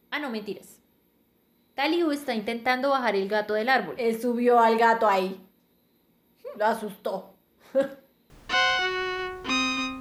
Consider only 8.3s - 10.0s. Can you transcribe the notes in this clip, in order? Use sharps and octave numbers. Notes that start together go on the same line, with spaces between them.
C5 F#5
F#4
C4 D#6